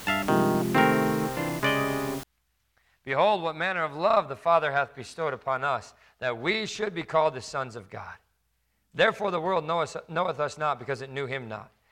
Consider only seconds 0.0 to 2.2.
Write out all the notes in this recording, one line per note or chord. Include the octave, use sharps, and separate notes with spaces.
G2 E5 F5 A5
C3 D#3 F3 G#3
C3 D#3 A3 C4 A#4 G5
E3 D4 F4
C#3 G#3 D5 D#5